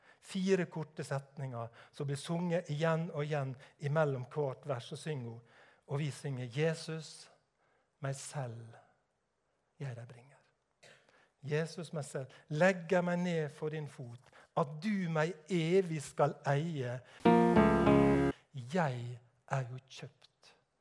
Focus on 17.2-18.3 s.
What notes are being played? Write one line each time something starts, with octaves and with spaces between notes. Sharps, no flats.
F3 A#3
C#2 A3
C#3 G#3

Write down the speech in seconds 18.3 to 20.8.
Jeg er jo kjøpt